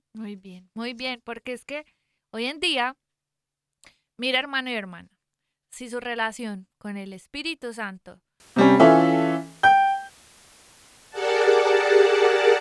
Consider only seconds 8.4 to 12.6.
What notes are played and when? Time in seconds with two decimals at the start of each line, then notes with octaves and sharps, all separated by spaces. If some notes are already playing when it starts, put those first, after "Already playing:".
8.56 C3 G3 C#4
8.79 E3 C#4 F4 A4 E5
9.63 G5 G6
11.11 G4 G#4 A#4 D5 F#5 A5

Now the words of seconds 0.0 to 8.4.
Muy bien, muy bien, porque es que hoy en día, mira hermano y hermana, si su relación con el Espíritu Santo